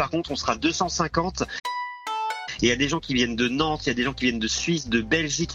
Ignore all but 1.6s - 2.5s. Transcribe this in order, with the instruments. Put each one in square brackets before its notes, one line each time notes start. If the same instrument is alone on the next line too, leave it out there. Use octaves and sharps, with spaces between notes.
[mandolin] B5
A4
F#5